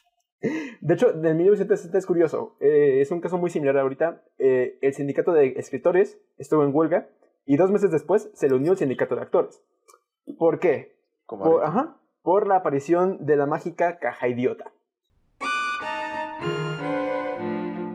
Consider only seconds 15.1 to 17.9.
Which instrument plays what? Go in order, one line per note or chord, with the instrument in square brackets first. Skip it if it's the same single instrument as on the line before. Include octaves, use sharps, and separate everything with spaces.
[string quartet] D6 D#6 F#6
D#4 D#5 A5 A#5
D#3 F4 G#4 F6
D4 B4 C5 F#5
A2 F3 D4